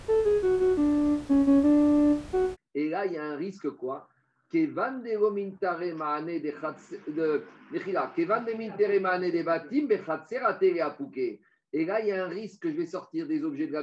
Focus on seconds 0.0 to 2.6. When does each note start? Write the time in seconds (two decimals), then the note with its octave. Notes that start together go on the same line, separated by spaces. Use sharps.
0.08 A4
0.25 G#4
0.43 F#4
0.60 F#4
0.77 D4
1.29 C#4
1.47 C#4
1.64 D4
2.33 F#4